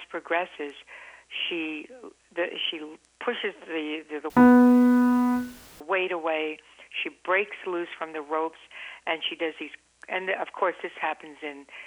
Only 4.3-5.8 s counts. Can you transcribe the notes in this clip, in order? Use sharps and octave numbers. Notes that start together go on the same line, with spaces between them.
B3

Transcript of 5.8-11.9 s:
weight away. She breaks loose from the ropes, and she does these. And of course, this happens in